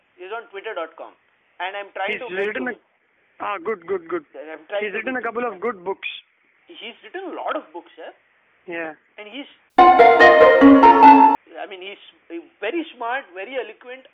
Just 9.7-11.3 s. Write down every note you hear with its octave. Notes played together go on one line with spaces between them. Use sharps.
F4 F#5
A#4 F5
F4 D#5
A#4 C5
C#4
F4 A4 A#5
C#4 A5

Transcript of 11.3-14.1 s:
I mean, he's very smart, very eloquent.